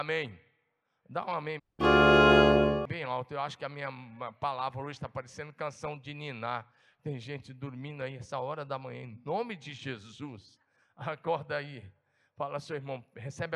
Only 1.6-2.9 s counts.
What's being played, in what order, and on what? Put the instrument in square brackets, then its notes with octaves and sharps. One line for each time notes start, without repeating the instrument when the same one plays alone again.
[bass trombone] D2 [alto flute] F4 [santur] F#4 D5 [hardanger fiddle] G#4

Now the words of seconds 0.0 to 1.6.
amém. Dá um amém